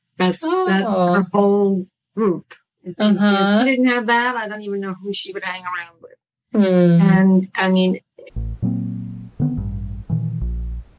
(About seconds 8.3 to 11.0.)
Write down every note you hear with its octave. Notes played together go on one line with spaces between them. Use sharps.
A1
A#2 F#3 A#3 C4
D3 D#3 B3 C4
A1 G2
A#2 D#3 E3
A#1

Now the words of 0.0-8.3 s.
That's oh. that's our whole group. If uh-huh. she didn't have that, I don't even know who she would hang around with. Mm. And I mean,